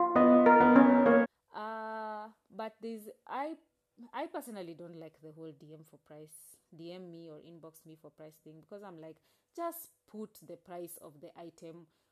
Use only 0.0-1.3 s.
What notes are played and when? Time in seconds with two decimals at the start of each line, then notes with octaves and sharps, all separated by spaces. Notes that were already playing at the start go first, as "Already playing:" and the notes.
Already playing: F4
0.15 B3 D#5
0.46 A#4
0.60 B3
0.76 C#4
1.06 A#3 C#5